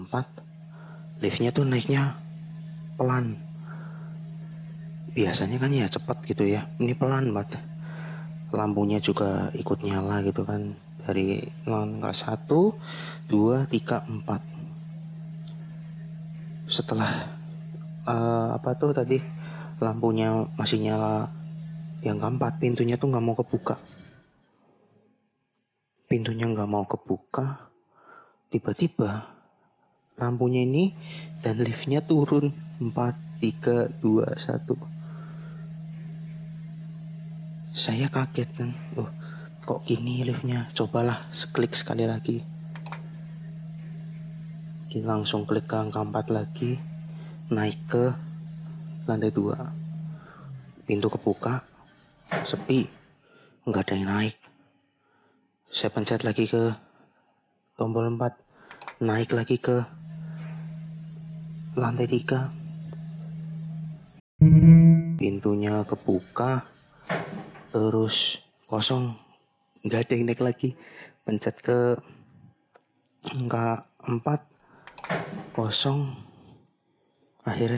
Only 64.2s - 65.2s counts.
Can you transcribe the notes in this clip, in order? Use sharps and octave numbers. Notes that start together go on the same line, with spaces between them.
D#3
D#3
E3